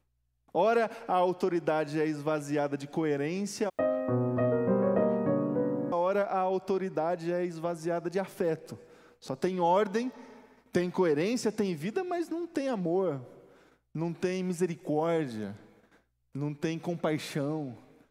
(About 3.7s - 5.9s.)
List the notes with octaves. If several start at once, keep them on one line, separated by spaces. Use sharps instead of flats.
C4 D#5
B2
B2 D#5
A#4
G3 C5
C#5
A#3 D#5
D3 C#5
C#4 B4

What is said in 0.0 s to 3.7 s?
Ora, a autoridade é esvaziada de coerência,